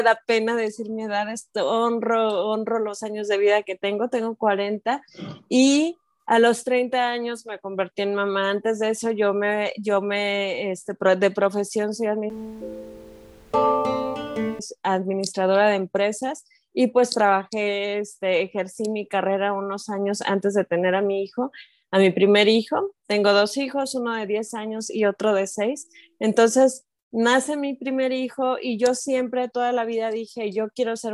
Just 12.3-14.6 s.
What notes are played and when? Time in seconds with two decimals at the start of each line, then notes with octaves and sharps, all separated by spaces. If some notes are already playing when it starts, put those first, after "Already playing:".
Already playing: A3
12.61 E4 G4 C5
13.53 C4 A4 D5 A5 D6
13.85 C4
14.16 D4
14.36 A3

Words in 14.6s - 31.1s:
administradora de empresas y pues trabajé, este, ejercí mi carrera unos años antes de tener a mi hijo, a mi primer hijo. Tengo dos hijos, uno de 10 años y otro de 6. Entonces, nace mi primer hijo y yo siempre toda la vida dije, yo quiero ser